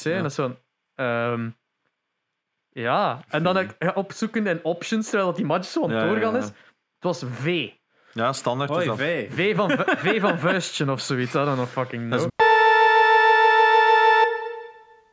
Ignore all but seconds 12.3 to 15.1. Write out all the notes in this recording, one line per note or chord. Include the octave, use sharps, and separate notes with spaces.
A4 A#4 A5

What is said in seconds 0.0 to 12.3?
Hè. Ja. En dat is zo... ehm, Ja, en dan opzoeken in options terwijl dat die match zo aan het Ja, ja, doorgaan ja. is. Het was V. Ja, standaard is dat. V. V van, v van vuistje of zoiets. I don't know fucking Dat is know.